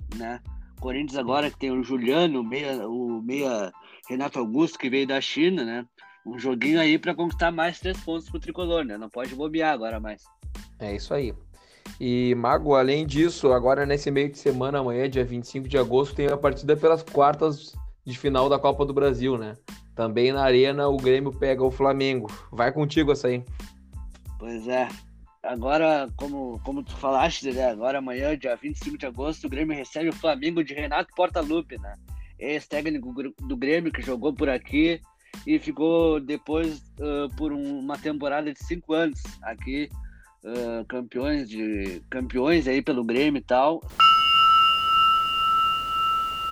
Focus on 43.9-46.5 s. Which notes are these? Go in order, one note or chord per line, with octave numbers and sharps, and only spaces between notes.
E6 F7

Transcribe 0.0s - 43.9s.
né? Corinthians agora que tem o Juliano, o meia, o meia Renato Augusto, que veio da China, né? Um joguinho aí para conquistar mais três pontos pro tricolor, né? Não pode bobear agora mais. É isso aí. E, Mago, além disso, agora nesse meio de semana, amanhã, dia 25 de agosto, tem a partida pelas quartas de final da Copa do Brasil, né? Também na Arena, o Grêmio pega o Flamengo. Vai contigo essa aí. Pois é. Agora, como, como tu falaste, né? Agora amanhã, dia 25 de agosto, o Grêmio recebe o Flamengo de Renato Portaluppi, né? Ex-técnico do Grêmio que jogou por aqui e ficou depois uh, por um, uma temporada de cinco anos aqui, uh, campeões de campeões aí pelo Grêmio e tal.